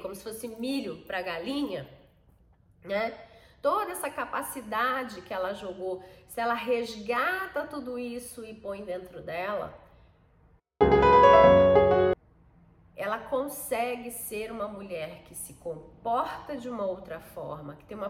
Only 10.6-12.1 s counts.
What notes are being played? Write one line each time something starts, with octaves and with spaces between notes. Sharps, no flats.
C#2 C#3 F#3 G#4
G#4
B4
B4
C#5
E5
F#2 F#3 C#5
G#4
F#4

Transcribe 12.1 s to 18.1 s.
ela consegue ser uma mulher que se comporta de uma outra forma, que tem uma